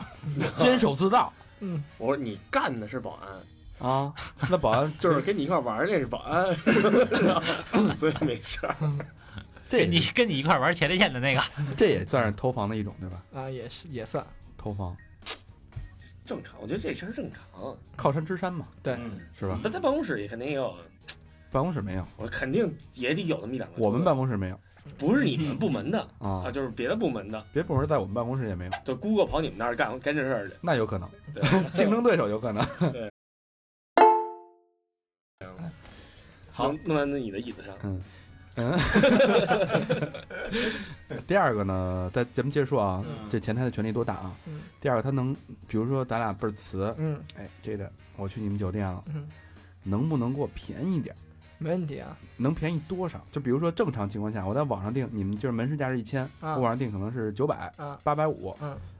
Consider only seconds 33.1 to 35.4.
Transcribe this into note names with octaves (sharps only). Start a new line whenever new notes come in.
F4 A4